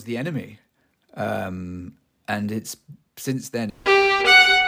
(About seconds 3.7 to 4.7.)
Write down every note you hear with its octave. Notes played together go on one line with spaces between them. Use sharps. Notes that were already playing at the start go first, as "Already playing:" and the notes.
G4
F#5